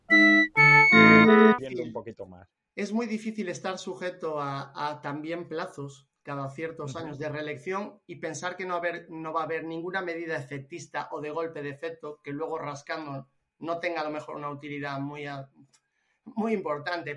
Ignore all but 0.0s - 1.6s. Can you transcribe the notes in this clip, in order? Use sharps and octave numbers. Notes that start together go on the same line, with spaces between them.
G#3 D#4 E5 B6
D3 A4 A5 C#7
A1 A3 D#4 F4 A#6
B3 E4 G#4 E5